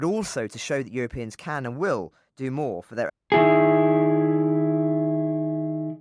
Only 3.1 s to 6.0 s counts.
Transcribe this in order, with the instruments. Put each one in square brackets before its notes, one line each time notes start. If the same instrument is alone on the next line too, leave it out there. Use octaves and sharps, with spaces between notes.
[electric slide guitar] D#3 E4 G#4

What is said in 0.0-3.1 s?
also to show that Europeans can and will do more for their